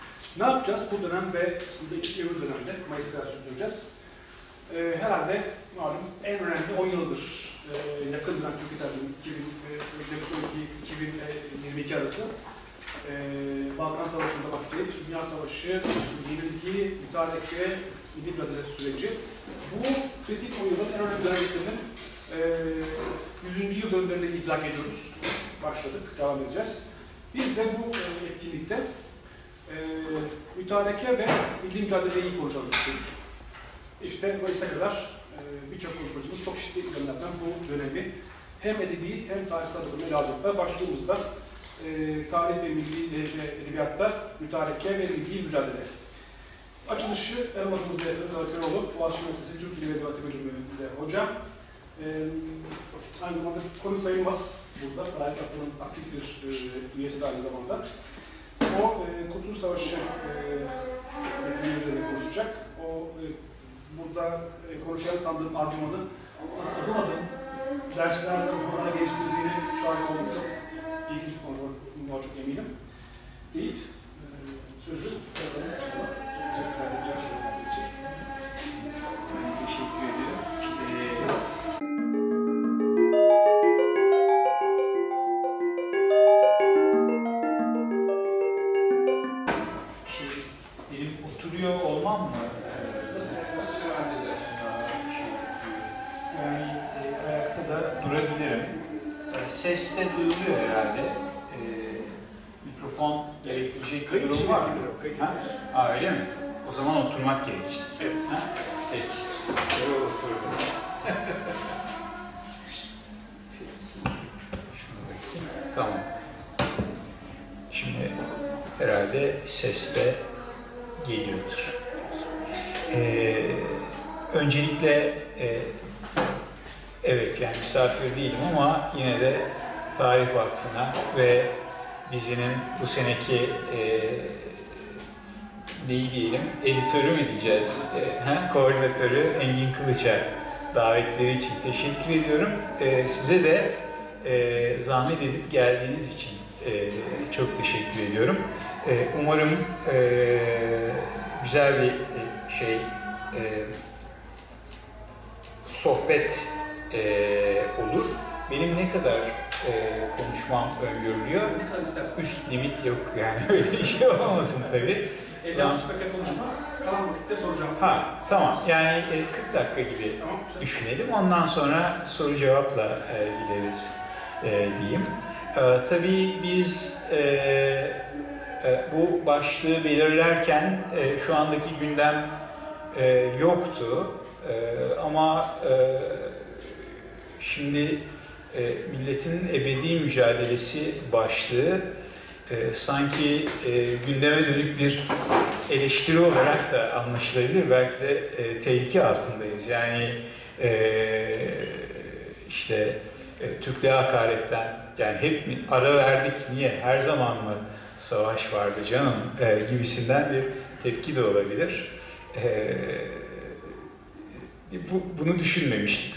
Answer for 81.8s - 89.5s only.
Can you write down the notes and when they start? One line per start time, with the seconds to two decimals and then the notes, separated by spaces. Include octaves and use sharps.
81.81 D4
81.98 A#3
82.14 G#4
82.31 A#3
82.47 D4
82.64 A#3
82.80 G#4
82.97 F4
83.13 D#5
83.30 G#5
83.46 G#4
83.63 F4
83.79 C5
83.96 G4
84.12 F5
84.29 G#5
84.45 C5
84.61 G4
84.78 C5
84.95 F4
85.11 G5
85.27 F4
85.44 C5
85.60 F4
85.78 C5
85.93 G4
86.10 D#5
86.27 G#5
86.43 C5
86.60 G4
86.76 D#4
86.93 A#3
87.09 A#4
87.25 F5
87.43 D#4
87.59 A#3
87.75 A#4
87.91 G4
88.08 D5
88.25 G4
88.41 A#4
88.57 G4
88.75 G4
88.91 C4
89.07 C5
89.24 C4